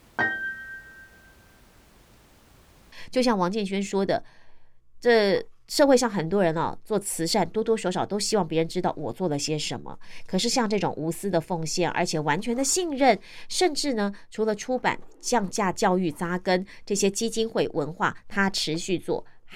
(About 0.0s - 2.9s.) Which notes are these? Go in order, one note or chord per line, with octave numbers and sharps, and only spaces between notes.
G6 A#6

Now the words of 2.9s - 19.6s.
就像王建轩说的，这。社会上很多人哦，做慈善多多少少都希望别人知道我做了些什么。可是像这种无私的奉献，而且完全的信任，甚至呢，除了出版、降价教育扎根这些基金会文化，他持续做。